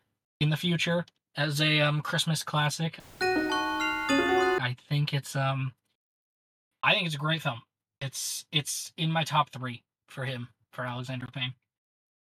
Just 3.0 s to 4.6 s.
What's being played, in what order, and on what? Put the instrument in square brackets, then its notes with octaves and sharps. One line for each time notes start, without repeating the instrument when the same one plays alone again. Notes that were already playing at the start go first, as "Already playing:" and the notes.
[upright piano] F#4 [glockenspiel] F#6 A#6 D#7
[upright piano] D#4
[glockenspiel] A5 C#6 F#6
F6 C7 F7
[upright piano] C#4 [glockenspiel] D#6 A6 D#7 F#7
[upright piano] F4
F#4
[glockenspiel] C6 D#6 F#6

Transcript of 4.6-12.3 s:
I think it's um I think it's a great film. It's it's in my top three for him for Alexander Payne,